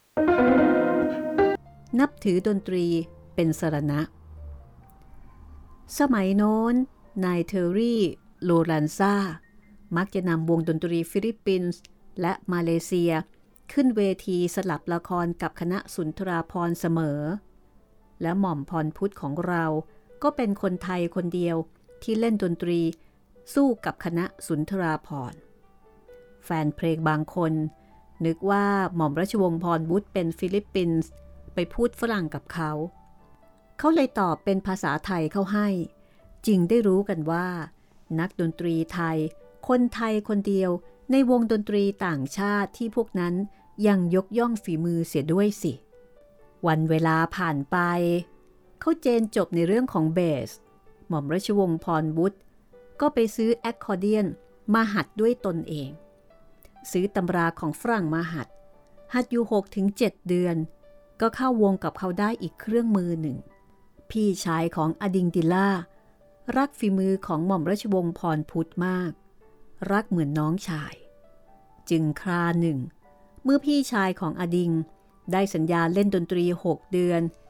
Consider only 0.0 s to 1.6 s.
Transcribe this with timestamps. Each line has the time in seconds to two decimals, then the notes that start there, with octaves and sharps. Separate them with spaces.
0.17 D#4
0.28 F4
0.38 B3
0.47 C4
0.58 D#4
1.38 G4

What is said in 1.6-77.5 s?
นับถือดนตรีเป็นสรณะสมัยโน้นนายเทอรี่โลรันซามักจะนำวงดนตรีฟิลิปปินส์และมาเลเซียขึ้นเวทีสลับละครกับคณะสุนทราพรเสมอและหม่อมพรพุทธของเราก็เป็นคนไทยคนเดียวที่เล่นดนตรีสู้กับคณะสุนทราพรแฟนเพลงบางคนนึกว่าหม่อมราชวงศ์พรบุตรเป็นฟิลิปปินส์ไปพูดฝรั่งกับเขาเขาเลยตอบเป็นภาษาไทยเข้าให้จึงได้รู้กันว่านักดนตรีไทยคนไทยคนเดียวในวงดนตรีต่างชาติที่พวกนั้นยังยกย่องฝีมือเสียด้วยสิวันเวลาผ่านไปเขาเจนจบในเรื่องของเบสหม่อมราชวงศ์พรบุตรก็ไปซื้อแอคคอร์เดียนมาหัดด้วยตนเองซื้อตำราของฝรั่งมาหัด หัดอยู่6ถึง7เดือน ก็เข้าวงกับเขาได้อีกเครื่องมือหนึ่งพี่ชายของอดิงดิล่ารักฝีมือของหม่อมราชวงศ์พรพุทธมากรักเหมือนน้องชายจึงคราหนึ่งเมื่อพี่ชายของอดิง ได้สัญญาเล่นดนตรี 6 เดือน